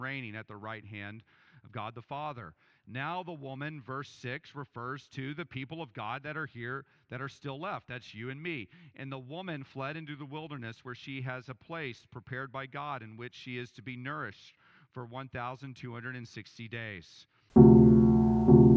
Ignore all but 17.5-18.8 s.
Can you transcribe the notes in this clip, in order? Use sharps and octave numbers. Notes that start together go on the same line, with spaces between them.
D2 C3 F3
D2 C3 F3